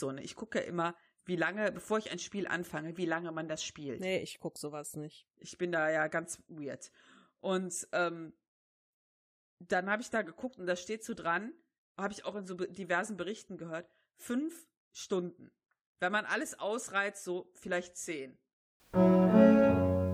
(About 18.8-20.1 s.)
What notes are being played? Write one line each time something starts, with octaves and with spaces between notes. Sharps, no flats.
F#3 E4
A3 C#4
F#2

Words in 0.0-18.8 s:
so, ne? Ich gucke ja immer, wie lange, bevor ich ein Spiel anfange, wie lange man das spielt. Nee, ich guck sowas nicht. Ich bin da ja ganz weird. Und ähm, dann habe ich da geguckt und da steht so dran, habe ich auch in so diversen Berichten gehört, fünf Stunden. Wenn man alles ausreizt, so vielleicht zehn.